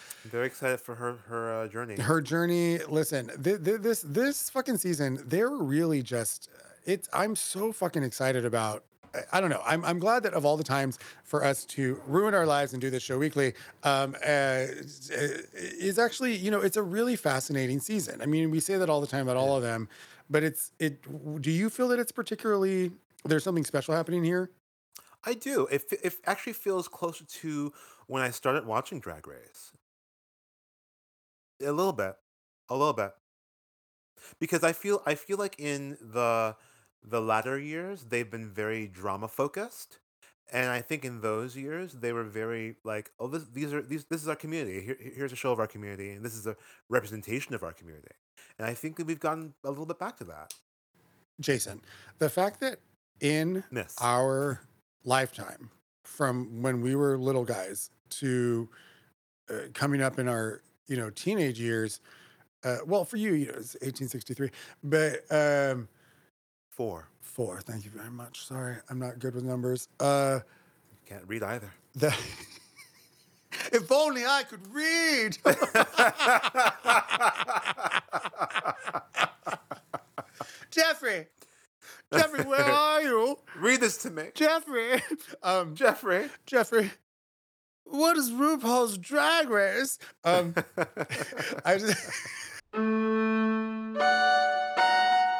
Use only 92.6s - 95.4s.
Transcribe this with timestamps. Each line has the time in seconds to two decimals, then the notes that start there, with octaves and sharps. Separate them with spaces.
92.74 A3
93.96 D5 F#5
94.77 F#5 A#5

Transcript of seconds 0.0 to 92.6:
I'm very excited for her her uh, journey. Her journey. Listen, th- th- this this fucking season, they're really just. It's. I'm so fucking excited about. I- I don't know. I'm, I'm glad that of all the times for us to ruin our lives and do this show weekly, um, uh, is actually, you know, it's a really fascinating season. I mean, we say that all the time about all of them, but it's, it, do you feel that it's particularly, there's something special happening here? I do. It, it actually feels closer to when I started watching Drag Race. A little bit, a little bit, because I feel I feel like in the the latter years they've been very drama focused, and I think in those years they were very like, oh, this, these are these this is our community. Here, here's a show of our community, and this is a representation of our community. And I think that we've gotten a little bit back to that. Jason, the fact that in Miss. our lifetime, from when we were little guys to uh, coming up in our you know teenage years, uh, well, for you, you know, it's 1863, but um, Four. four. Thank you very much. Sorry, I'm not good with numbers. Uh, Can't read either. the if only I could read. Jeffrey, Jeffrey, where are you? Read this to me, Jeffrey, um, Jeffrey. Jeffrey, what is RuPaul's Drag Race? Um, I just